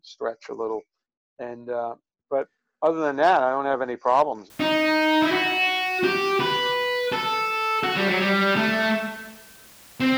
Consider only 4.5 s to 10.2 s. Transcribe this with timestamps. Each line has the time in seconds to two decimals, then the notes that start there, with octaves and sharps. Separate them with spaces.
4.60 D#4
5.22 E4
5.32 F#4
6.04 G4
6.40 B4
7.12 A4
7.84 F#4
7.96 G3
8.08 F#3
8.20 G3
8.56 A3
10.00 C4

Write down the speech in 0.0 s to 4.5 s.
stretch a little. And uh, but other than that, I don't have any problems.